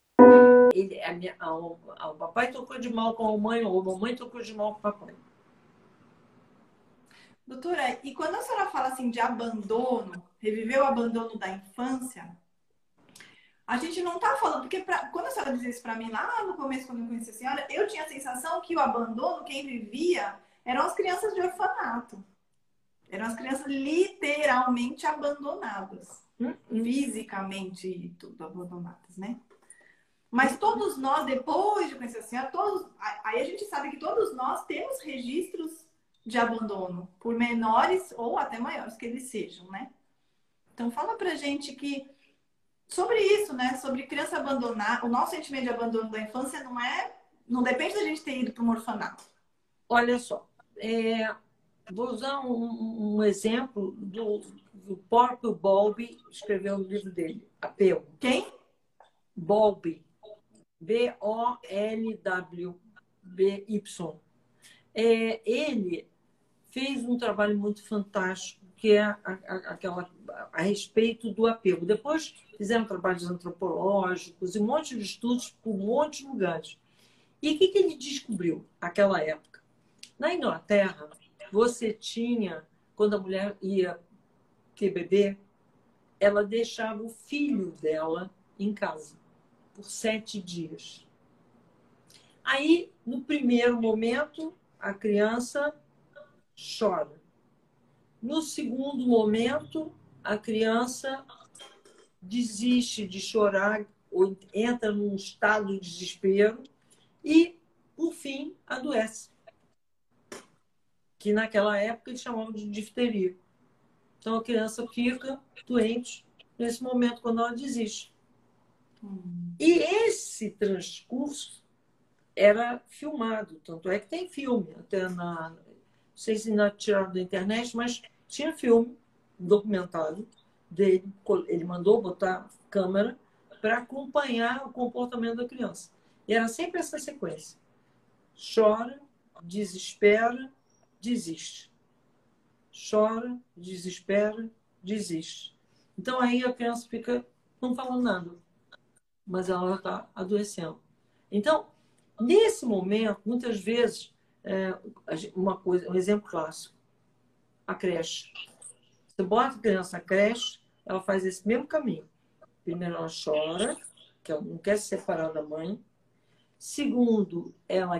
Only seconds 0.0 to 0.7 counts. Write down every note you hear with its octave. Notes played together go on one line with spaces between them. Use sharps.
B3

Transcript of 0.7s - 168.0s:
ele, a minha, a, a, o papai tocou de mal com a mãe, ou a mamãe tocou de mal com o papai. Doutora, e quando a senhora fala assim de abandono, reviver o abandono da infância, a gente não está falando, porque pra, quando a senhora dizia isso para mim lá no começo, quando eu conheci a senhora, eu tinha a sensação que o abandono, quem vivia, eram as crianças de orfanato. Eram as crianças literalmente abandonadas. Hum, fisicamente tudo abandonadas, né? Mas todos nós, depois de conhecer a senhora, todos, aí a gente sabe que todos nós temos registros de abandono, por menores ou até maiores que eles sejam, né? Então fala pra gente que sobre isso, né? Sobre criança abandonar, o nosso sentimento de abandono da infância não é, não depende da gente ter ido para um orfanato. Olha só, é, vou usar um, um exemplo do, o próprio Bowlby escreveu no livro dele, Apego. Quem? Bowlby. B-O-L-W-B-Y. É, ele fez um trabalho muito fantástico que é a, a, aquela a respeito do apego. Depois fizeram trabalhos antropológicos e um monte de estudos por um monte de lugares. E o que, que ele descobriu naquela época? Na Inglaterra, você tinha, quando a mulher ia ter bebê, ela deixava o filho dela em casa por sete dias. Aí, no primeiro momento, a criança chora. No segundo momento, a criança desiste de chorar ou entra num estado de desespero e, por fim, adoece. Que naquela época eles chamavam de difteria. Então a criança fica doente nesse momento quando ela desiste. Hum. E esse transcurso era filmado, tanto é que tem filme, até na. Sei se ainda tiraram da internet, mas tinha filme documentado dele. Ele mandou botar câmera para acompanhar o comportamento da criança. E era sempre essa sequência: chora, desespera, desiste. Chora, desespera, desiste. Então aí a criança fica não falando nada, mas ela está adoecendo. Então, nesse momento, muitas vezes, é, uma coisa, um exemplo clássico, a creche. Você bota a criança na creche, ela faz esse mesmo caminho. Primeiro ela chora, que ela não quer se separar da mãe. Segundo, ela